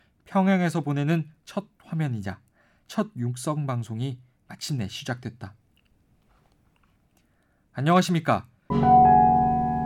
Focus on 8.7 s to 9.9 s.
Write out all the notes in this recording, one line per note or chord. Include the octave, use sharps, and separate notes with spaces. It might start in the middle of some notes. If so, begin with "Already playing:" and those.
Already playing: D#2 C#3 F#3 B5
F#5
G#5